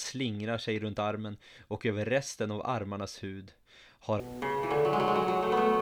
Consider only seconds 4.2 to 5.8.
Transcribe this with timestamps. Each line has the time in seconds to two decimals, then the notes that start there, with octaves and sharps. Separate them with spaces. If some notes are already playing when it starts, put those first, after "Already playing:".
Already playing: B2
4.42 C#3
4.63 E3
4.71 D3
4.85 F#3
4.93 G#3
5.00 F#3
5.08 G#3
5.15 F#3
5.28 F#3
5.43 A3
5.52 B3
5.57 A3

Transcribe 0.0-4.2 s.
slingrar sig runt armen och över resten av armarnas hud har